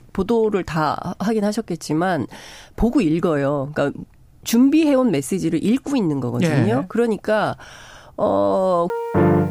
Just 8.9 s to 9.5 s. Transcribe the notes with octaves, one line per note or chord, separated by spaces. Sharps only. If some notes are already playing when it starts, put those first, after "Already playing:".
Already playing: A#4
G2 D3 F3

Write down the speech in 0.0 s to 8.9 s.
보도를 다 하긴 하셨겠지만 보고 읽어요. 그러니까 준비해온 메시지를 읽고 있는 거거든요. 네. 그러니까 어,